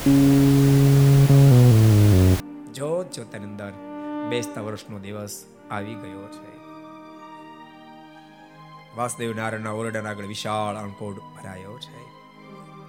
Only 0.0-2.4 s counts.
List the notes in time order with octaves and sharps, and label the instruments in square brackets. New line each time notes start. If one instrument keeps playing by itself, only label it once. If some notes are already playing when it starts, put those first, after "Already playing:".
[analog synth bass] C#3
C#3
B2
A2
G#2
F#2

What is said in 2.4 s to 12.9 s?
જોત જોતાની અંદર બેસતા વર્ષનો દિવસ આવી ગયો છે. વાસુદેવ નારાયણના ઓરડાના આગળ વિશાળ અણકોડ ભરાયો છે.